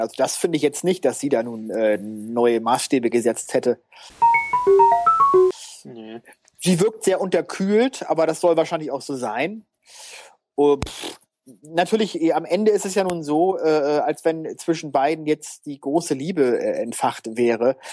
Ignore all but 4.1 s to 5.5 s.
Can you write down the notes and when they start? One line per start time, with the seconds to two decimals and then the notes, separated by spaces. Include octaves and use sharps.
4.22 A#5
4.34 C#7
4.53 B5
4.67 G4
4.79 A#5
4.92 F5
5.06 E6
5.20 C#6
5.34 F#4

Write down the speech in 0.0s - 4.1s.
Also das finde ich jetzt nicht, dass sie da nun äh, neue Maßstäbe gesetzt hätte.